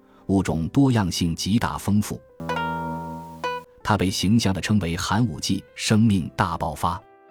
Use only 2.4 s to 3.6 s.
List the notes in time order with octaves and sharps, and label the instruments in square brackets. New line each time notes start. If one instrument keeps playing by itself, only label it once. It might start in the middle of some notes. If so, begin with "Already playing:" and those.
Already playing: [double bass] E2
[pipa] B4
A#4
B4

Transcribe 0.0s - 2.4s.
物种多样性极大丰富。